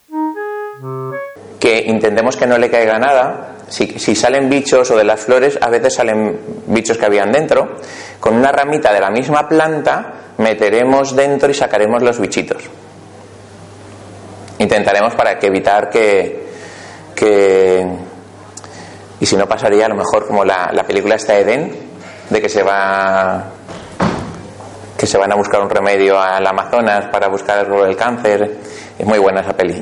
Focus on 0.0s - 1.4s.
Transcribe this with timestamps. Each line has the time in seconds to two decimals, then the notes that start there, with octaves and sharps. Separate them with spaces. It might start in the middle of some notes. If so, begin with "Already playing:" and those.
0.11 D#4
0.36 G#4
0.76 C3
1.11 C#5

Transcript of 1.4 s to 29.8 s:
que intentemos que no le caiga nada, si, salen bichos o de las flores, a veces salen bichos que habían dentro, con una ramita de la misma planta meteremos dentro y sacaremos los bichitos. Intentaremos para que evitar que, que y si no pasaría a lo mejor como la, la película está Eden, de que se va que se van a buscar un remedio al Amazonas para buscar el cáncer. Es muy buena esa peli.